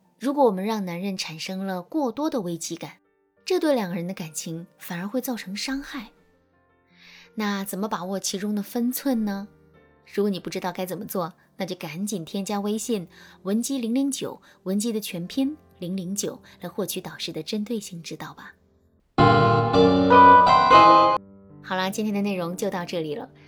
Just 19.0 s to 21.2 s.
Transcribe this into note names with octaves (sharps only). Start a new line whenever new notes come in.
G2 A#2 D3 F4
F#2 D5
B4 D#5 D6
E5 F#5 G5 C6
E4 G#4 B4 C5 D#5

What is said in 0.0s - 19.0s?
如果我们让男人产生了过多的危机感，这对两个人的感情反而会造成伤害。那怎么把握其中的分寸呢？如果你不知道该怎么做，那就赶紧添加微信文姬零零九，文姬的全拼零零九，来获取导师的针对性指导吧。